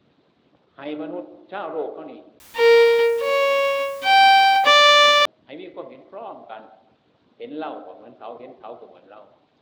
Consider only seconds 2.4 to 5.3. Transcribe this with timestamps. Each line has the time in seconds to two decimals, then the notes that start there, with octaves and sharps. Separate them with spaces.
2.57 A#4
3.21 C#5
4.04 G5
4.65 D5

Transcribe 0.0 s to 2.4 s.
ให้มนุษย์ชาวโลกเขานี่